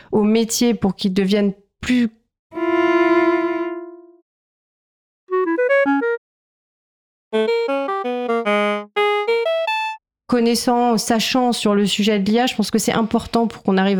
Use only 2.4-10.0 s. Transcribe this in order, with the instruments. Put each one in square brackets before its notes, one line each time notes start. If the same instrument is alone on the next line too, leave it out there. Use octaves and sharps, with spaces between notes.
[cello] E4 F4
[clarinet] F#4
E4
B4
C#5
C#4
A#4
[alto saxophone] A3
A#4
C#4
G4
B3
A#3
G#3
G#4
A#4
E5
A5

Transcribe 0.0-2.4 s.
aux métiers pour qu'ils deviennent plus